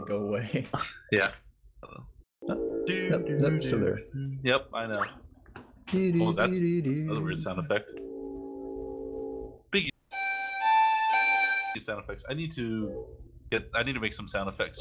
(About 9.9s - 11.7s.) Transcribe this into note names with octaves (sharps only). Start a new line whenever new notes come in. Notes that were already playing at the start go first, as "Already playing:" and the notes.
G5
A5
G5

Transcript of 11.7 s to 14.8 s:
of sound effects, I need to get. I need to make some sound effects